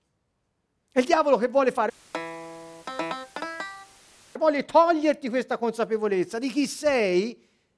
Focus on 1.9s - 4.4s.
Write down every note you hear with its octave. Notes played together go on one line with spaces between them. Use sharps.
E3
C4
E3
C4
D4
E4
G4